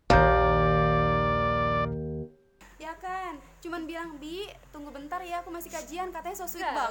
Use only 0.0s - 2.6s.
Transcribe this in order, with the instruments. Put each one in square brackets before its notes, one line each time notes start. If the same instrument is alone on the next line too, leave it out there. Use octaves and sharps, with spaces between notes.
[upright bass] A#1 D#3 [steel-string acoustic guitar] D#2 [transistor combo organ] D5 [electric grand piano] F5 A#5 G6